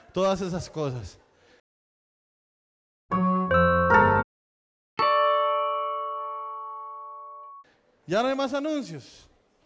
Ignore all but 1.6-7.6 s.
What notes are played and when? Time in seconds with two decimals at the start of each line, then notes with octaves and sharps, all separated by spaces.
3.11 F#3 C#5
3.51 F2 C5 E6
3.90 G1 G#3 B3 A4 A#4
4.99 A4 D5 C#6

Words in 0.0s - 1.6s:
todas esas cosas.